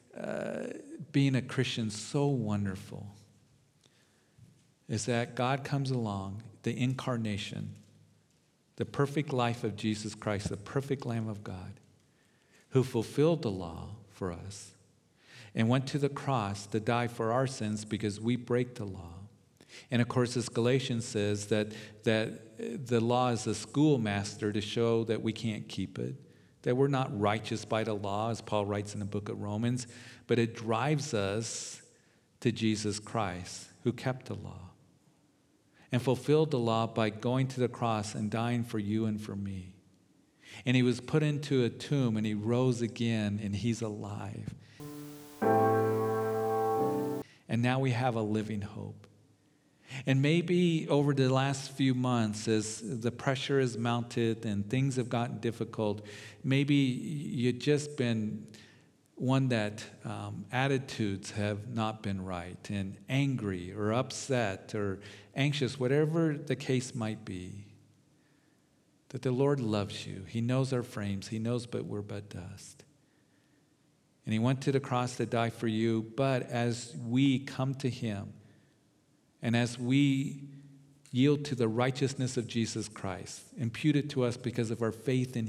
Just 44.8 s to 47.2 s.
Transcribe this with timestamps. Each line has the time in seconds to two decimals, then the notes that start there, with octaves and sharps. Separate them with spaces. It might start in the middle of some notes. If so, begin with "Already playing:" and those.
Already playing: D3
45.42 A2 A3 C4 G4
46.77 C3 G3 D4 A4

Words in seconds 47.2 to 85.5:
And now we have a living hope. And maybe over the last few months, as the pressure has mounted and things have gotten difficult, maybe you've just been one that um, attitudes have not been right and angry or upset or anxious, whatever the case might be. That the Lord loves you. He knows our frames, He knows but we're but dust. And He went to the cross to die for you, but as we come to Him, and as we yield to the righteousness of Jesus Christ, imputed to us because of our faith in